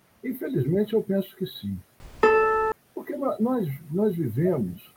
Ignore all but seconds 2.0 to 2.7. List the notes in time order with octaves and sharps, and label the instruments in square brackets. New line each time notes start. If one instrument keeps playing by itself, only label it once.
[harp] A4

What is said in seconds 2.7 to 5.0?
Porque nós, nós vivemos